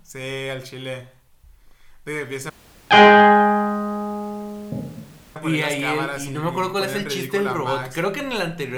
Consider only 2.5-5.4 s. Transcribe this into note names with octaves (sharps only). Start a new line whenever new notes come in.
G#3 G#4 G5 G#5